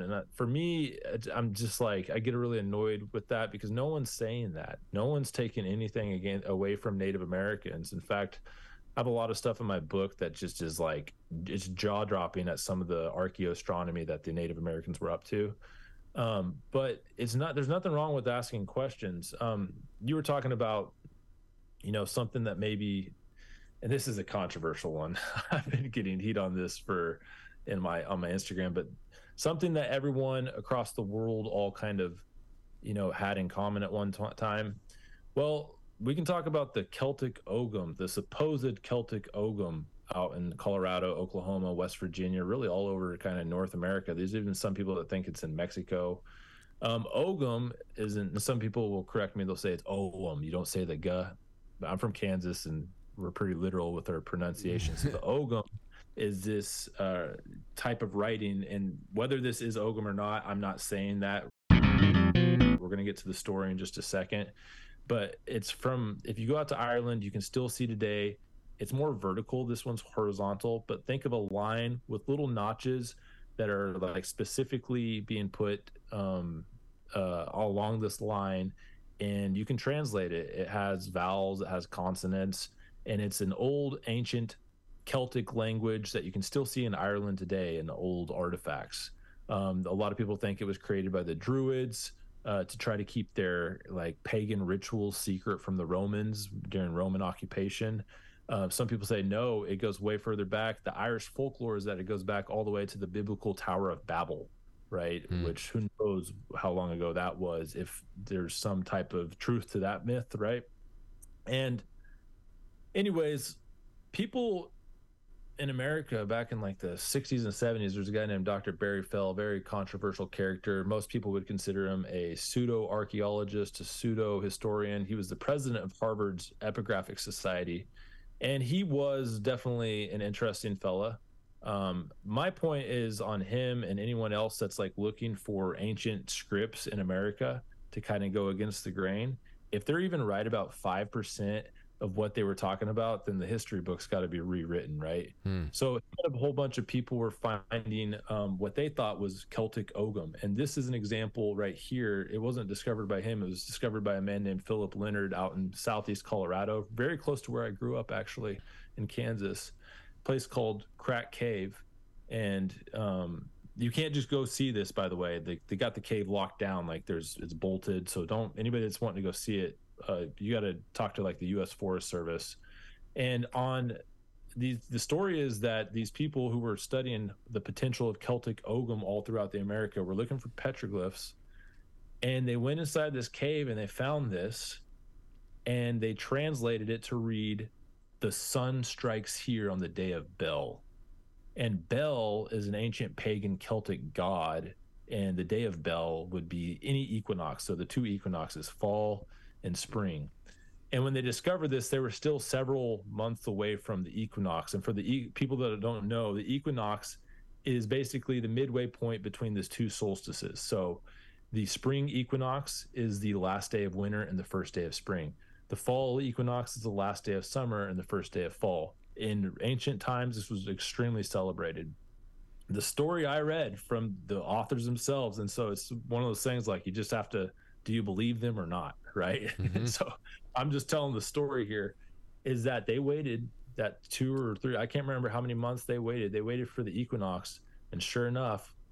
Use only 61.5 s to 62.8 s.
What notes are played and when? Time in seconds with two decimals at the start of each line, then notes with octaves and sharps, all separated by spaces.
61.70 F1 A#1 G2 A#2
61.82 E1 C2 G2 C3
62.01 G2 A#2 D#3
62.14 F2 G3
62.35 B2 F3
62.60 A1 B3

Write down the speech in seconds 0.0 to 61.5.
And that, for me, I'm just like I get really annoyed with that because no one's saying that. No one's taking anything again away from Native Americans. In fact, I have a lot of stuff in my book that just is like it's jaw dropping at some of the archaeoastronomy that the Native Americans were up to. Um, but it's not. There's nothing wrong with asking questions. Um, you were talking about, you know, something that maybe and this is a controversial one. I've been getting heat on this for in my on my Instagram, but something that everyone across the world all kind of, you know, had in common at one t- time. Well, we can talk about the Celtic Ogham, the supposed Celtic Ogham out in Colorado, Oklahoma, West Virginia, really all over kind of North America. There's even some people that think it's in Mexico. Um, Ogham isn't. Some people will correct me. They'll say it's Ogham. You don't say the i'm from Kansas, and we're pretty literal with our pronunciation. so the Ogham is this uh, type of writing, and whether this is Ogham or not, I'm not saying that.